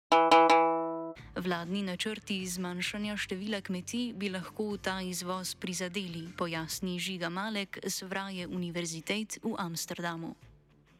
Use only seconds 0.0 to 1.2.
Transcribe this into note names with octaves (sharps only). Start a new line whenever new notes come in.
E3
E3
E3